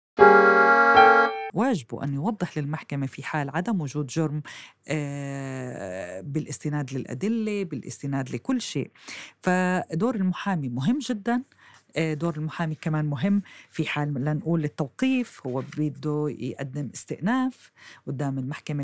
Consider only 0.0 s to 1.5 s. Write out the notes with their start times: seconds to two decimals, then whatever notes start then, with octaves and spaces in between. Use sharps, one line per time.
0.19 G3 A#3 C#4 G#4
0.95 A4 G5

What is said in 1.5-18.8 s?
واجبه أن يوضح للمحكمة في حال عدم وجود جرم آه، بالاستناد للأدلة بالاستناد لكل شيء. فدور المحامي مهم جداً. دور المحامي كمان مهم في حال لنقول التوقيف هو بده يقدم استئناف قدام المحكمة